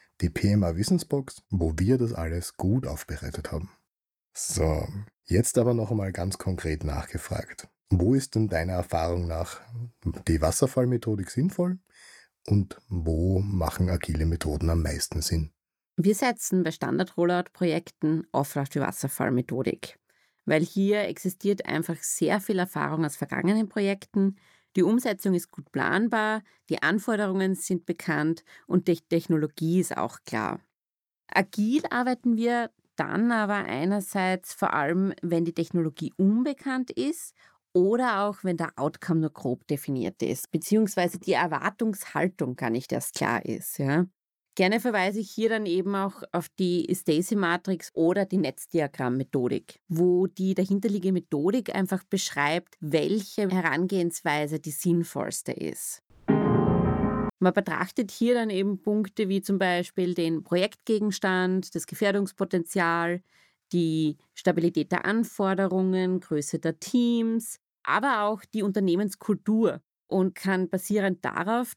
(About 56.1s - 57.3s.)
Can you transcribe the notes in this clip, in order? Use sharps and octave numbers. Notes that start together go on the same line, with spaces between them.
C3 D#3 G#3
D3 F3
A#2
C3 D#3
A#1
A#1
G#3